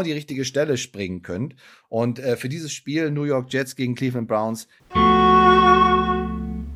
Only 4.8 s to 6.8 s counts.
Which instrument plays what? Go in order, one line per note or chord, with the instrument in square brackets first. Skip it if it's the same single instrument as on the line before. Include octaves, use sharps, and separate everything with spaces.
[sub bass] C#2 [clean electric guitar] F3 A3 B3 [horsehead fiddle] F#4 [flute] C#6